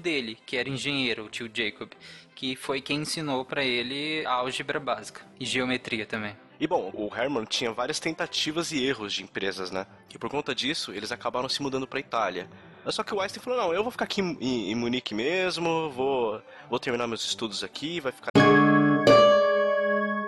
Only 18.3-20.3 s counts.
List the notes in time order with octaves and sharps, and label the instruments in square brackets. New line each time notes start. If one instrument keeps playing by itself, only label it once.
[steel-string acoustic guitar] D3 [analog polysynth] G#3 C#6 G#6
[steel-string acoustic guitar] D5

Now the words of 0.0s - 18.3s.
dele, que era engenheiro, o tio Jacob, que foi quem ensinou para ele a álgebra básica e geometria também. E bom, o Hermann tinha várias tentativas e erros de empresas, né? E por conta disso, eles acabaram se mudando pra Itália. Só que o Einstein falou: não, eu vou ficar aqui em, em Munique mesmo, vou, vou terminar meus estudos aqui, vai ficar